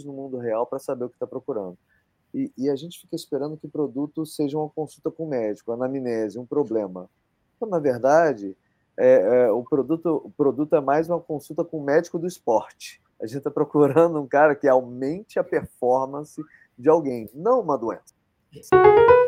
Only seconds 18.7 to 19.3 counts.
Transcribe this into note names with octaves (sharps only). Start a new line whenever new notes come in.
F#4
G#4
A#4
B4